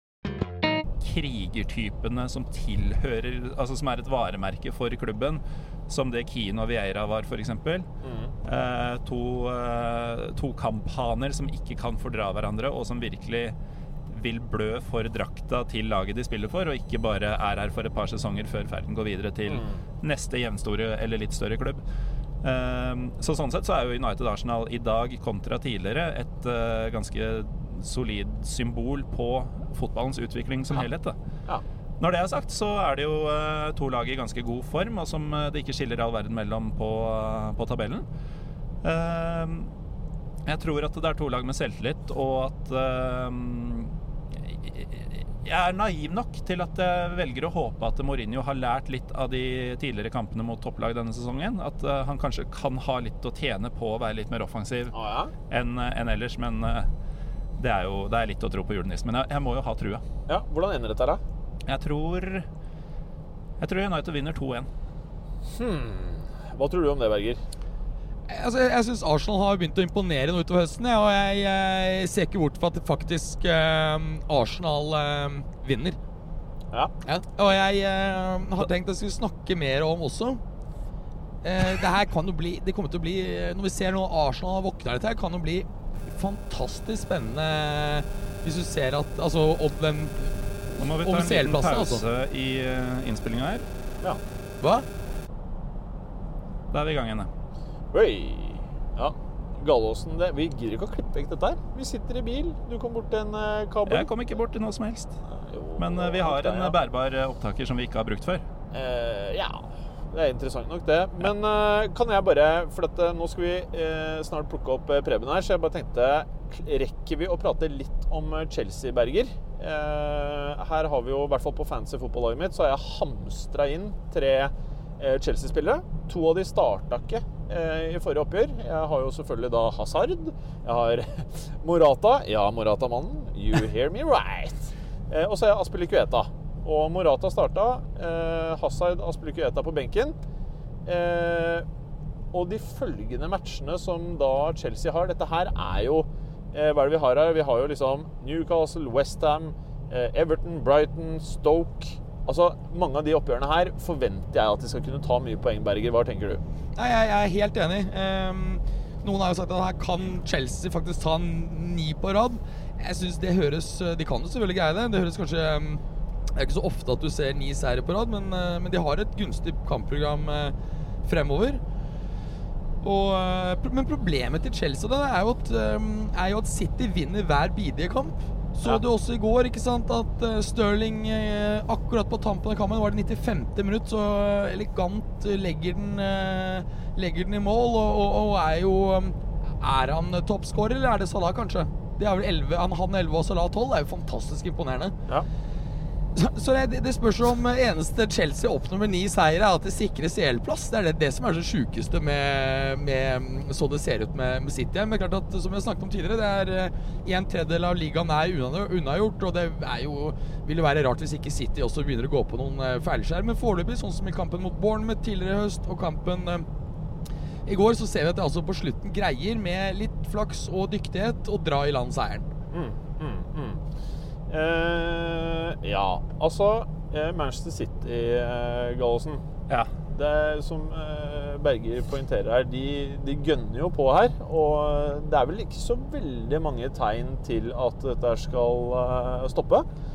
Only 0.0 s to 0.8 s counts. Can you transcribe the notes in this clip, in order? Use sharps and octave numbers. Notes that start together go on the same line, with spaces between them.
C#2 G3
F2
A2 E3 F#3 D#4